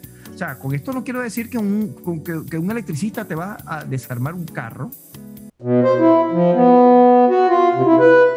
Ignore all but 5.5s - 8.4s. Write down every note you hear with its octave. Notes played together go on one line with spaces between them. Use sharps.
B2
C5
E4
F3
B3
F#4
F4
C3
E4
B4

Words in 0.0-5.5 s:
O sea, con esto no quiero decir que un, que, que un electricista te va a desarmar un carro